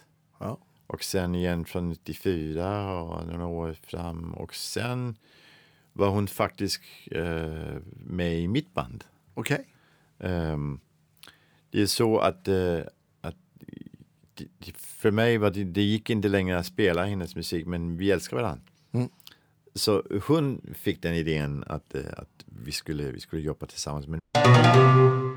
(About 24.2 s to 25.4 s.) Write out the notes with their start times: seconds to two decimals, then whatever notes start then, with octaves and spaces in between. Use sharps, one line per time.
24.35 D3
24.45 B2
24.54 D#3
24.64 F3
24.74 C3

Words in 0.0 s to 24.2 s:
Ja, Och sen igen från 94 och några år fram. Och sen var hon faktiskt eh, med i mitt band. okej. Ehm, det är så att, eh, att det, för mig var det, det gick inte längre att spela hennes musik men vi älskar varandra. Mm. Så hon fick den idén att, eh, att vi, skulle, vi skulle jobba tillsammans men